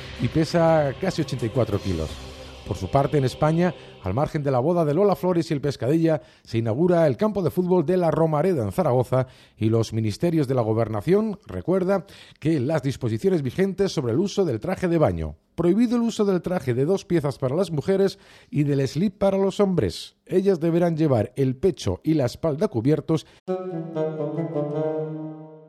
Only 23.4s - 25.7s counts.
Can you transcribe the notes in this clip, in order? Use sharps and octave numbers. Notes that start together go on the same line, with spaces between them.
F#3
E3
D#3
D3
E3
D3
D#3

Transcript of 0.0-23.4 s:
y pesa casi 84 kilos. Por su parte, en España, al margen de la boda de Lola Flores y el Pescadilla, se inaugura el campo de fútbol de la Romareda en Zaragoza y los ministerios de la Gobernación recuerda que las disposiciones vigentes sobre el uso del traje de baño. Prohibido el uso del traje de dos piezas para las mujeres y del slip para los hombres. Ellas deberán llevar el pecho y la espalda cubiertos